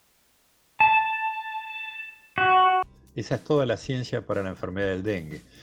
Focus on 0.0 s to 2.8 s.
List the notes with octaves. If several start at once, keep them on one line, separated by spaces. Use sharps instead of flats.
A5
F#4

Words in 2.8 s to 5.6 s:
Esa es toda la ciencia para la enfermedad del dengue.